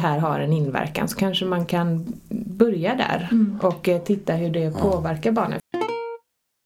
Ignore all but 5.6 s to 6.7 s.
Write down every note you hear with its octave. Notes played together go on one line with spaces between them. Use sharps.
F4
A4
A#4